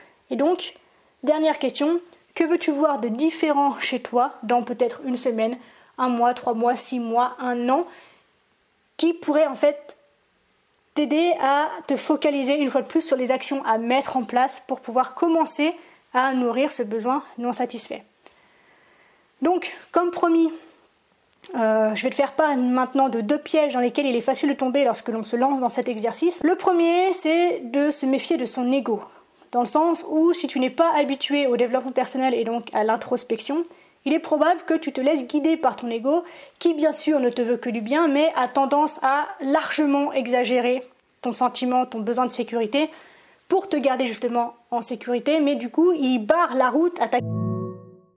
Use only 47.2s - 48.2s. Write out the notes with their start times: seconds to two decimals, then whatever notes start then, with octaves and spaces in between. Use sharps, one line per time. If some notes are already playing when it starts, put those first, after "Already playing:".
Already playing: A2 E3 A3
47.31 F#3 F#4